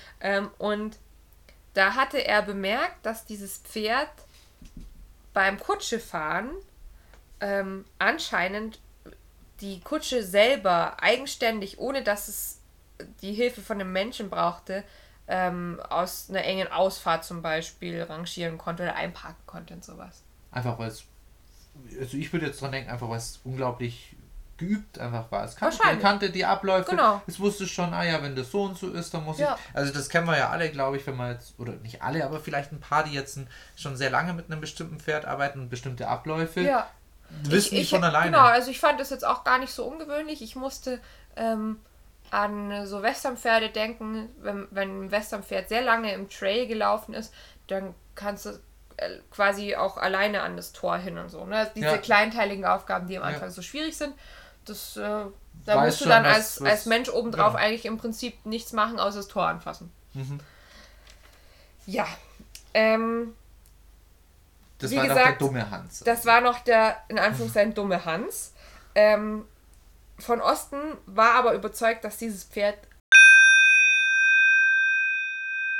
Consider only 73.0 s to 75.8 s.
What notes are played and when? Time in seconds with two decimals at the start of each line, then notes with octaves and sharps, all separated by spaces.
73.12 G6 D#7